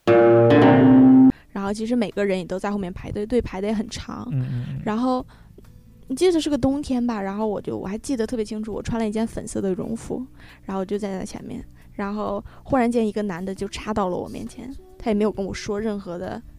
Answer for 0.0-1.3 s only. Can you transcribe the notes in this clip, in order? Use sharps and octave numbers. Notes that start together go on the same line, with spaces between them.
A#2
D3
C3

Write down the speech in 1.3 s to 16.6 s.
然后，其实每个人也都在后面排队，队排的也很长。嗯嗯嗯，然后你记得是个冬天吧？然后我就我还记得特别清楚，我穿了一件粉色的绒服，然后我就站在前面，然后忽然间一个男的就插到了我面前，他也没有跟我说任何的，